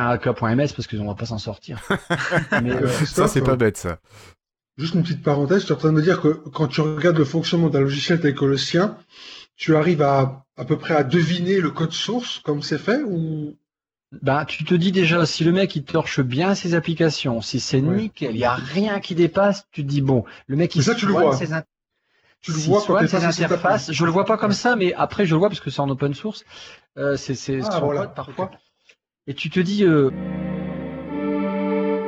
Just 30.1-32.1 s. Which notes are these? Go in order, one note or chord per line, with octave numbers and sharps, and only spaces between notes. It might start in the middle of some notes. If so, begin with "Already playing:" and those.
Already playing: D#2 D#3 F#3 C4
G3 D4 A4